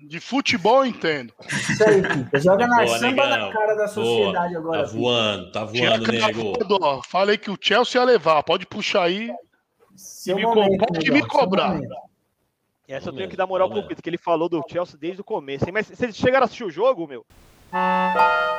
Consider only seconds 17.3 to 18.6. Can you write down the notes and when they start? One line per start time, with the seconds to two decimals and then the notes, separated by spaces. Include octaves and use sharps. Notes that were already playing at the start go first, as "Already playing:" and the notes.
17.74 F#3 A5
18.15 B4 D#5 F5 A5